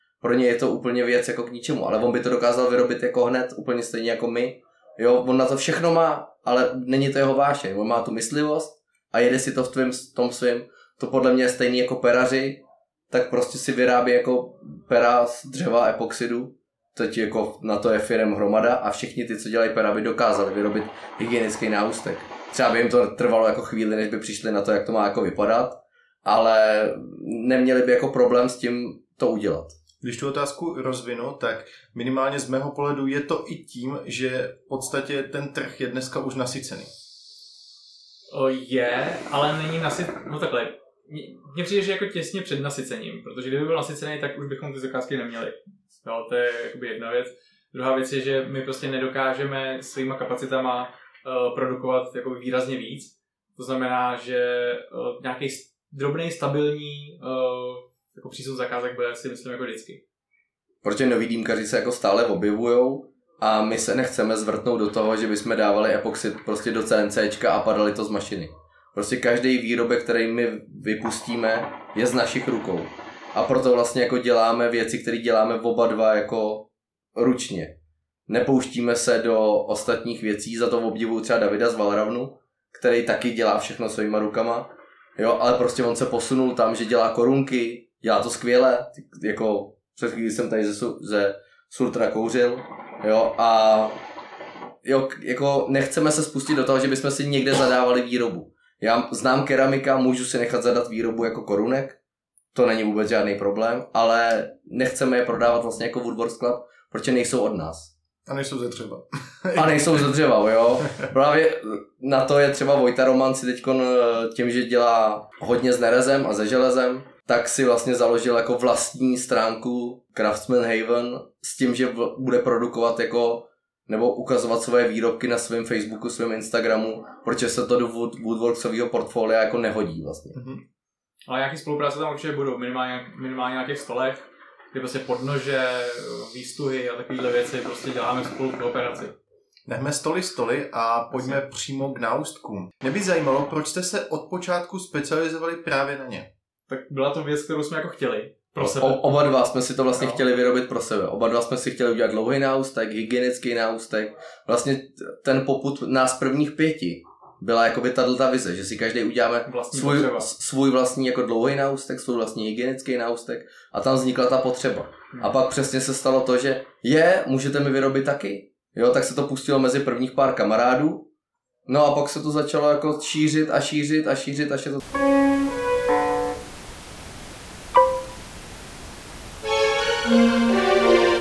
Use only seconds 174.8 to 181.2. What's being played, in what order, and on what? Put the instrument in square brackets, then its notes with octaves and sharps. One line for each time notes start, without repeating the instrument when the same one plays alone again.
[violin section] C#4 [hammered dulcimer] C#5
[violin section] B4
[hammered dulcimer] D3
[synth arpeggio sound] C5 B5 D6
[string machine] A4 C#5 G#5 C#6
A#4 F#6
A#3 C5
F#4 G4 D5
F4 A#4 C5 D5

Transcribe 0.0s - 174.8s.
pro něj je to úplně věc jako k ničemu, ale on by to dokázal vyrobit jako hned, úplně stejně jako my. Jo, on na to všechno má, ale není to jeho vášeň. On má tu myslivost a jede si to v tvém, tom svém. To podle mě je stejný jako peraři, tak prostě si vyrábí jako pera z dřeva epoxidu. Teď jako na to je firem hromada a všichni ty, co dělají pera, by dokázali vyrobit hygienický náustek. Třeba by jim to trvalo jako chvíli, než by přišli na to, jak to má jako vypadat, ale neměli by jako problém s tím to udělat. Když tu otázku rozvinu, tak minimálně z mého pohledu je to i tím, že v podstatě ten trh je dneska už nasycený. O, je, ale není nasyc... No takhle, Mně- přijde, že jako těsně před nasycením, protože kdyby byl nasycený, tak už bychom ty zakázky neměli. Jo, to je jakoby jedna věc. Druhá věc je, že my prostě nedokážeme svýma kapacitama uh, produkovat jako výrazně víc. To znamená, že uh, nějaký drobný, stabilní uh, jako přísun zakázek bude si myslím jako vždycky. Protože noví dýmkaři se jako stále objevujou a my se nechceme zvrtnout do toho, že bychom dávali epoxid prostě do CNCčka a padali to z mašiny. Prostě každý výrobek, který my vypustíme, je z našich rukou. A proto vlastně jako děláme věci, které děláme oba dva jako ručně. Nepouštíme se do ostatních věcí, za to obdivuju třeba Davida z Valravnu, který taky dělá všechno svýma rukama. Jo, ale prostě on se posunul tam, že dělá korunky, dělá to skvěle, jako před chvílí jsem tady ze, ze Surtra kouřil, jo, a jo, jako nechceme se spustit do toho, že bychom si někde zadávali výrobu. Já znám keramika, můžu si nechat zadat výrobu jako korunek, to není vůbec žádný problém, ale nechceme je prodávat vlastně jako Woodworks Club, protože nejsou od nás. A nejsou ze třeba. A nejsou ze dřeva, jo. Právě na to je třeba Vojta Roman si teď tím, že dělá hodně s nerezem a se železem, tak si vlastně založil jako vlastní stránku Craftsman Haven s tím, že bude produkovat jako nebo ukazovat svoje výrobky na svém Facebooku, svém Instagramu, protože se to do Wood, Woodworksového portfolia jako nehodí vlastně. Ale nějaké spolupráce tam určitě budou, minimálně, minimálně na těch stolech, kdy prostě podnože, výstuhy a takovéhle věci prostě děláme spolu kooperaci. Nechme stoly stoly a pojďme přímo k náustkům. Mě by zajímalo, proč jste se od počátku specializovali právě na ně. Tak byla to věc, kterou jsme jako chtěli pro sebe. O, oba dva jsme si to vlastně No. chtěli vyrobit pro sebe. Oba dva jsme si chtěli udělat dlouhý náustek, hygienický náustek. Vlastně ten poput nás prvních pěti byla jako by tato vize, že si každý uděláme Vlastní svůj, potřeba. svůj vlastní jako dlouhý náustek, svůj vlastní hygienický náustek a tam vznikla ta potřeba. Hmm. A pak přesně se stalo to, že je, můžete mi vyrobit taky. Jo, tak se to pustilo mezi prvních pár kamarádů. No a pak se to začalo jako šířit a šířit a šířit, až je to